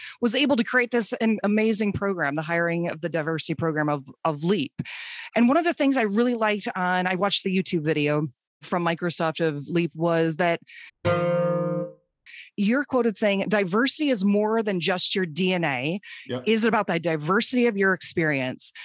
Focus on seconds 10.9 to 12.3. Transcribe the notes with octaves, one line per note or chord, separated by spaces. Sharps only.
D#3 F3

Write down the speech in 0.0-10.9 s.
was able to create this an amazing program, the hiring of the diversity program of of Leap. And one of the things I really liked on I watched the YouTube video from Microsoft of Leap was that